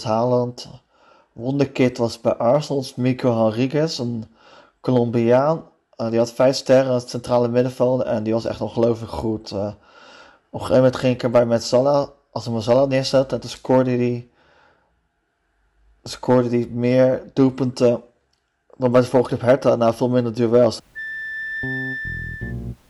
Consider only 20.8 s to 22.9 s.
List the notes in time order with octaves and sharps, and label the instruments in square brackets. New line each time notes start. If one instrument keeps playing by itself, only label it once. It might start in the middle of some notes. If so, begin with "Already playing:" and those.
[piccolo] A6
[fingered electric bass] C3
E1
B1 A#2